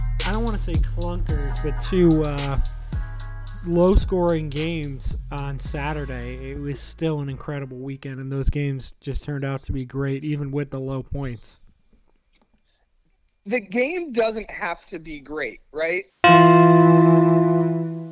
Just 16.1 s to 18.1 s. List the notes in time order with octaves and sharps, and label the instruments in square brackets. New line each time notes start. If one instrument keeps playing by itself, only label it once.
[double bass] E3 [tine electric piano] F4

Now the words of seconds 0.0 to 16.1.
I don't want to say clunkers, but two uh, low scoring games on Saturday, it was still an incredible weekend, and those games just turned out to be great, even with the low points. The game doesn't have to be great, right?